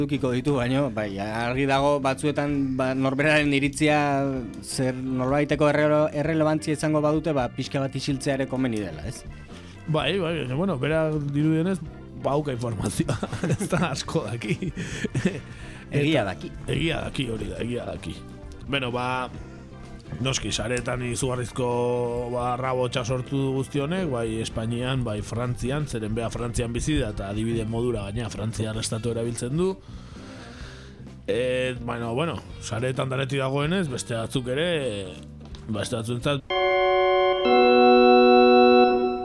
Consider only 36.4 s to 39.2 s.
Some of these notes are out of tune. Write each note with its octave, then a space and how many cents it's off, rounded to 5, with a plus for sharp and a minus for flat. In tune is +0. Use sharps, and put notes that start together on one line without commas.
F#4 +0 C#5 +35 C6 +15
B3 -10 F#4 +0 E6 +5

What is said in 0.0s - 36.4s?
edukiko ditu, baino, bai, argi dago batzuetan ba, norberaren iritzia zer norbaiteko erre, errelevantzia izango badute, ba, pixka bat isiltzea ere komeni dela, ez? Bai, bai, bueno, berak dirudienez, bauka informazioa, ez da asko daki. Egia daki. Egia daki hori da, egia daki. Beno, ba, noski, saretan izugarrizko ba, rabotxa sortu du guzti honek, bai Espainian, bai Frantzian, zeren bea Frantzian bizi da, eta adibide modura gaina Frantzian estatu erabiltzen du. E, bueno, bueno, saretan danetik dagoenez, beste batzuk ere, ba, ez batzuentzat